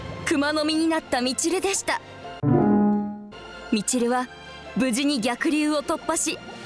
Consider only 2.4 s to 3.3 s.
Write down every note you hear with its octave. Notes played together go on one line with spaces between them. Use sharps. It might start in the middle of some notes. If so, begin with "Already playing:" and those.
D3
B3
F4
G#3